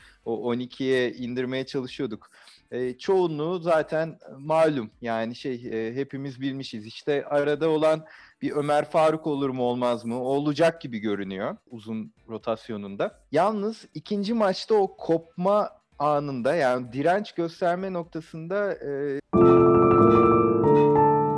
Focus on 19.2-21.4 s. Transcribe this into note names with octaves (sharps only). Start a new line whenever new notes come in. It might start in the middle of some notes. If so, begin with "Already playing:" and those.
C3 F3 A3 D6
E6
D6
E6
D6
E6
D6
E6
A2 F3 A#3 D6
E6
D6
E6
D6
D3 A3 A#5
A5